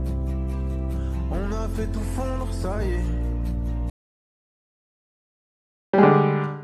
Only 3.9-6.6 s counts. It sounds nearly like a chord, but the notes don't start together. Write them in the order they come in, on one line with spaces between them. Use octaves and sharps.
G3 G#3 D3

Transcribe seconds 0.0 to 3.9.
On a fait tout fondre, ça y est.